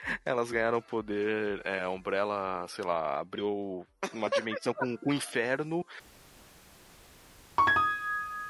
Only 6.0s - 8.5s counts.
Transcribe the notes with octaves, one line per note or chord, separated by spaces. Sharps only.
C#6
G#6
D#6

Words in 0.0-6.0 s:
Elas ganharam poder, é, a Umbrella, sei lá, abriu uma dimensão com, o inferno,